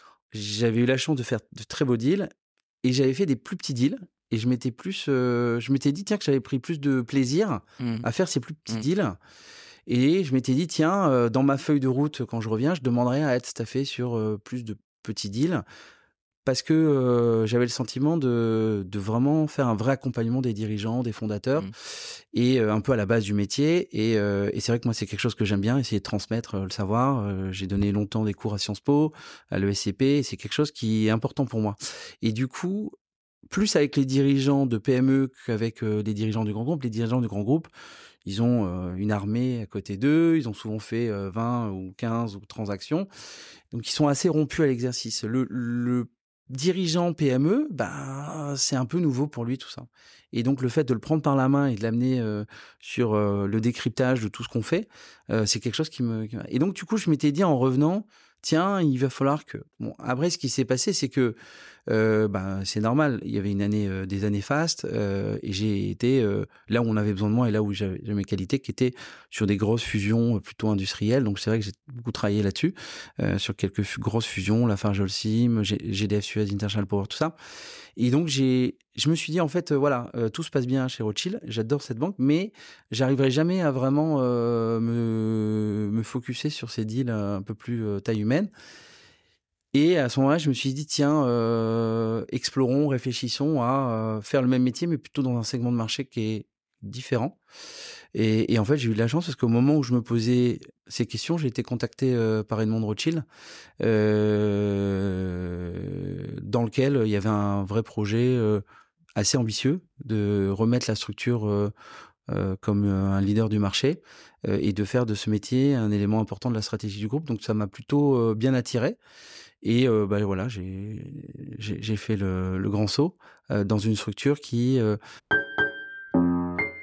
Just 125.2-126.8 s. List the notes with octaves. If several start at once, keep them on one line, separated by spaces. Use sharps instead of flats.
G6
G6
F2
C7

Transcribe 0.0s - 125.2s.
j'avais eu la chance de faire de très beaux deals et j'avais fait des plus petits deals. Et je m'étais plus, euh, je m'étais dit tiens que j'avais pris plus de plaisir mmh. à faire ces plus petits mmh. deals. Et je m'étais dit tiens dans ma feuille de route quand je reviens, je demanderai à être staffé sur plus de petits deals parce que euh, j'avais le sentiment de, de vraiment faire un vrai accompagnement des dirigeants, des fondateurs, mmh. et euh, un peu à la base du métier. Et, euh, et c'est vrai que moi, c'est quelque chose que j'aime bien, essayer de transmettre le savoir. J'ai donné longtemps des cours à Sciences Po, à l'ESCP, et c'est quelque chose qui est important pour moi. Et du coup, plus avec les dirigeants de PME qu'avec les dirigeants du grand groupe, les dirigeants du grand groupe, ils ont une armée à côté d'eux, ils ont souvent fait 20 ou 15 ou transactions, donc ils sont assez rompus à l'exercice. Le, le dirigeant PME, ben c'est un peu nouveau pour lui tout ça. Et donc le fait de le prendre par la main et de l'amener euh, sur euh, le décryptage de tout ce qu'on fait, euh, c'est quelque chose qui me. Et donc du coup, je m'étais dit en revenant, tiens, il va falloir que. Bon, après, ce qui s'est passé, c'est que euh, bah, c'est normal. Il y avait une année, euh, des années fastes, euh, et j'ai été euh, là où on avait besoin de moi et là où j'avais mes qualités, qui étaient sur des grosses fusions plutôt industrielles. Donc c'est vrai que j'ai beaucoup travaillé là-dessus, sur quelques grosses fusions, la Sim, GDF Suez, International Power, tout ça. Et donc j'ai, je me suis dit en fait, voilà, tout se passe bien chez Rothschild. J'adore cette banque, mais j'arriverai jamais à vraiment me me focuser sur ces deals un peu plus taille humaine. Et à ce moment-là, je me suis dit, tiens, euh, explorons, réfléchissons à euh, faire le même métier, mais plutôt dans un segment de marché qui est différent. Et, et en fait, j'ai eu de la chance parce qu'au moment où je me posais ces questions, j'ai été contacté euh, par Edmond Rothschild, euh, dans lequel il y avait un vrai projet euh, assez ambitieux de remettre la structure euh, comme un leader du marché et de faire de ce métier un élément important de la stratégie du groupe. Donc ça m'a plutôt bien attiré. Et euh, bah, voilà, j'ai fait le, le, grand saut euh, dans une structure qui, euh,